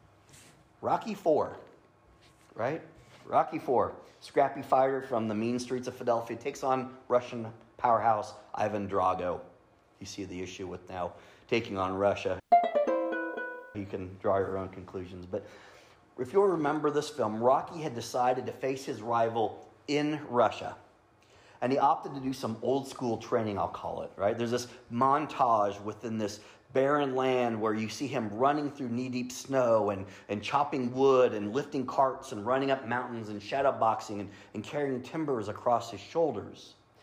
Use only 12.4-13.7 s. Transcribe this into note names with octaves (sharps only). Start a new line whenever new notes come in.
F5
E5
D5
E4 C5
B4
B4